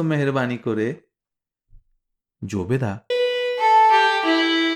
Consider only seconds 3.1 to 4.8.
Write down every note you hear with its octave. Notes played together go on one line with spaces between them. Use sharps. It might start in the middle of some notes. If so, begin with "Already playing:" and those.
Already playing: B4
A4
G4
E4